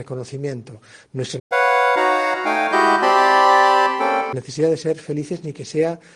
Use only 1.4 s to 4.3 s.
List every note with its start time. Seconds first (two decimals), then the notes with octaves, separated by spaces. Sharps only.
1.52 B4 C#5 F5 F#5
1.96 D#4 F#4 C#5 F5 F#5 A#5
2.45 A3 D#4 F5 G5 G#5
2.72 G#3 E4 F#4 G4 D#5 G6
3.02 C4 G4 D5 A5 B5 C6
4.00 A#3 C#4 A4 G5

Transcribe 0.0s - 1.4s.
reconocimiento, nuestra